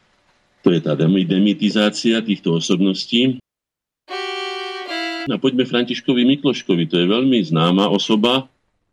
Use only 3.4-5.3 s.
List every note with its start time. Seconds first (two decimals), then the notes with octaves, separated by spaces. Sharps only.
4.09 F#4 G4
4.87 E4 F5